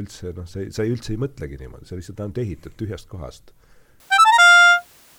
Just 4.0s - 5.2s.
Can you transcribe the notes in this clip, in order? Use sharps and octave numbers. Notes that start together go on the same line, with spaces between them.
G5
E6
A5
A#5
F5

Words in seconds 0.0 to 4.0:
üldse, noh, see, sa ei üldse ei mõtlegi niimoodi, sa lihtsalt ainult ehitad tühjast kohast